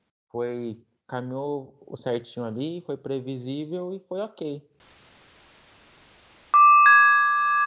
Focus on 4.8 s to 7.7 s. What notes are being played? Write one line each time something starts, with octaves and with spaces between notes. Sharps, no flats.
D6
G#6